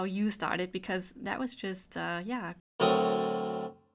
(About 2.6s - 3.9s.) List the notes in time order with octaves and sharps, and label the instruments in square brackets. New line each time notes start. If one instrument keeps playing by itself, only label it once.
[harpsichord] D2 A2 F#3 C4 A#4 D#6